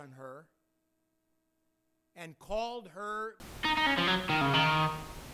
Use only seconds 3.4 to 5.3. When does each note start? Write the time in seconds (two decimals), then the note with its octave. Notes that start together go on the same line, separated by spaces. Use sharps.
3.65 D#4
3.77 D#4
3.87 C#4
3.98 F3
4.07 F#3
4.29 D#3
4.41 C#3
4.53 D#3